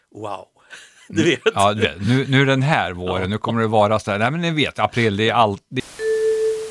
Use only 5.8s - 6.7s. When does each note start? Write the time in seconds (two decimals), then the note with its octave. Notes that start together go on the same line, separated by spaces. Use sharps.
5.99 A4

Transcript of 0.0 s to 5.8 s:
wow. Du vet. Ja, du vet. Nu, nu är den här våren, ja. nu kommer det vara så här, nej men ni vet, april, det är, all, det